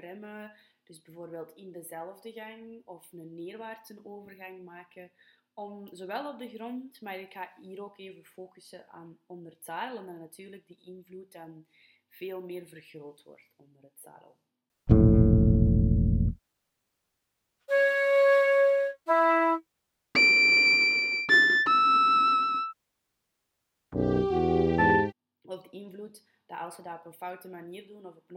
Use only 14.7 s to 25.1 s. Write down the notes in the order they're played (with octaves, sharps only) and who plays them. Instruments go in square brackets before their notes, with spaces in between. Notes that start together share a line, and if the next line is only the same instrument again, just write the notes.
[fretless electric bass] E1 A#1 A2
[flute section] C#5
E4
[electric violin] D7
A6
E6
[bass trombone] B1 [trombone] F#2 [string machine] G4
[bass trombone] E2 [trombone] F#4
[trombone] G#2 [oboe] A5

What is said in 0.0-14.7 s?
remmen. Dus bijvoorbeeld in dezelfde gang of een neerwaartse overgang maken. Om zowel op de grond, maar ik ga hier ook even focussen aan onder het zadel. Omdat natuurlijk die invloed dan veel meer vergroot wordt onder het zadel.